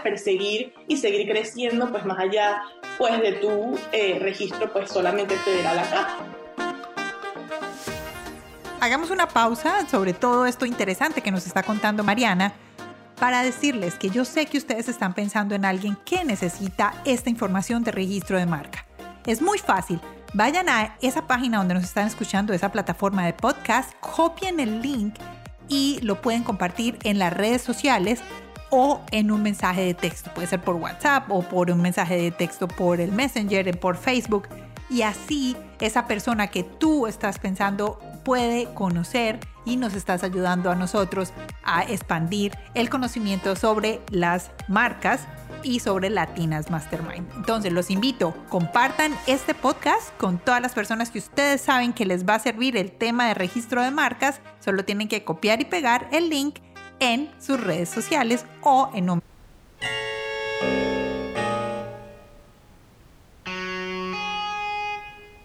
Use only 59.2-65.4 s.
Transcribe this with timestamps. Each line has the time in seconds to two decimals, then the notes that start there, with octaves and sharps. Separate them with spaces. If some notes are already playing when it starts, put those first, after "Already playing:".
59.82 A4 C#5 F5 A#5 B5
60.61 C2
61.35 A#2 G#3 D#4
63.47 F#3
64.13 G#4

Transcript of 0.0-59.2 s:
perseguir y seguir creciendo pues más allá pues de tu eh, registro pues solamente federal acá. Hagamos una pausa sobre todo esto interesante que nos está contando Mariana para decirles que yo sé que ustedes están pensando en alguien que necesita esta información de registro de marca. Es muy fácil. Vayan a esa página donde nos están escuchando, esa plataforma de podcast, copien el link y lo pueden compartir en las redes sociales o en un mensaje de texto. Puede ser por WhatsApp o por un mensaje de texto por el Messenger, por Facebook. Y así esa persona que tú estás pensando puede conocer y nos estás ayudando a nosotros a expandir el conocimiento sobre las marcas y sobre Latinas Mastermind. Entonces los invito, compartan este podcast con todas las personas que ustedes saben que les va a servir el tema de registro de marcas. Solo tienen que copiar y pegar el link en sus redes sociales o en un